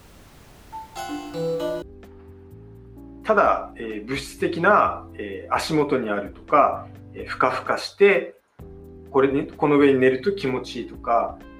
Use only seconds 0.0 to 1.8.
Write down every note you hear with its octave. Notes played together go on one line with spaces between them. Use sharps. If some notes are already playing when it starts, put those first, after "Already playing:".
A5
F4 E5 F#5 G5
D4
E3
D4 F4 D#5 B5